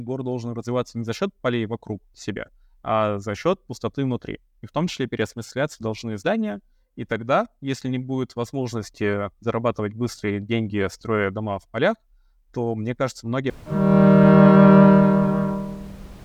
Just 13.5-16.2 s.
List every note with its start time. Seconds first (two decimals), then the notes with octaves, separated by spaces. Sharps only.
13.70 D#3 G3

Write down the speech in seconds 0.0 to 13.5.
город должен развиваться не за счет полей вокруг себя, а за счет пустоты внутри. И в том числе переосмысляться должны здания, и тогда, если не будет возможности зарабатывать быстрые деньги, строя дома в полях, то, мне кажется, многие